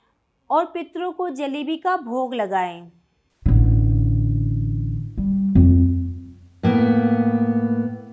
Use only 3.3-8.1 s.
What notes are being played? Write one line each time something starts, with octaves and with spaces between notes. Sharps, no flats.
A1 D3
G3
F2
A2 A#3 B3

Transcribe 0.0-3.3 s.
और पितरों को जलेबी का भोग लगाएँ।